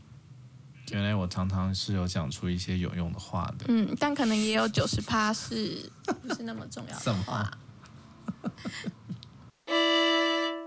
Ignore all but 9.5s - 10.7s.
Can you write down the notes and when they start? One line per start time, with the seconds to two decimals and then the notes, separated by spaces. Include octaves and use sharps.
9.68 E4 D5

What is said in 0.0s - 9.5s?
原来我常常是有讲出一些有用的话的，嗯，但可能也有九十趴是不是那么重要的话？